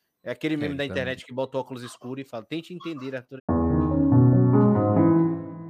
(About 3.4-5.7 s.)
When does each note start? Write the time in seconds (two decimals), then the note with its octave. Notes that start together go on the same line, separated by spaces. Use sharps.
3.49 E2
3.70 D#3
3.91 C#4
4.12 B2
4.33 F#3
4.53 G#3
4.75 G#2
4.96 E3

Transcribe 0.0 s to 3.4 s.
É aquele meme é, da internet que bota óculos escuros e fala: tente entender Arthur